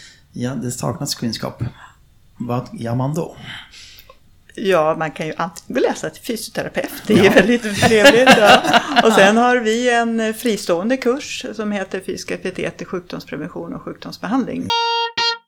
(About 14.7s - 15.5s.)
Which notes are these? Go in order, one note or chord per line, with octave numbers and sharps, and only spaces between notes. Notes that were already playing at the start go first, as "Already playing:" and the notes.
Already playing: A#4
A#4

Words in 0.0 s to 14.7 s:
ja, det saknas kunskap. Vad gör man då? Ja, man kan ju antingen läsa till fysioterapeut, det är ja. väldigt trevligt. Ja. Och sen har vi en fristående kurs som heter Fysisk aktivitet i sjukdomsprevention och sjukdomsbehandling.